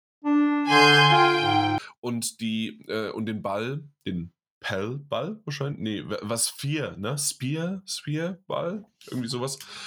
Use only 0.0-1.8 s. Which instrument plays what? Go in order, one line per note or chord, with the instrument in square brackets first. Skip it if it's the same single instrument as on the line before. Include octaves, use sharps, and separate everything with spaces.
[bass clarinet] D4
[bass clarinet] D3 [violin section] G#5 C6 G6
[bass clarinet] F4 [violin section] G5
[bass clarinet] G#2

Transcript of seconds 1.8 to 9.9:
und die äh, und den Ball, den Pal-Ball wahrscheinlich? Nee, was vier, ne? Spear, Spear-Ball, irgendwie sowas.